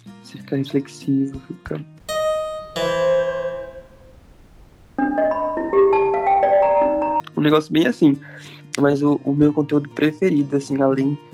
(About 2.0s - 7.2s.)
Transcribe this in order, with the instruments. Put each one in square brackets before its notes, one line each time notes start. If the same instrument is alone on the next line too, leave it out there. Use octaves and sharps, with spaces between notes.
[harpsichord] D#5
[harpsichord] E3 [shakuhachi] C5
[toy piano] D4
D#5
B5
E4
G4
A5
F5
G5
D5
A#5
D#4
A#5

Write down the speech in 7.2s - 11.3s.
um negócio bem assim. Mas o, o meu conteúdo preferido, assim, além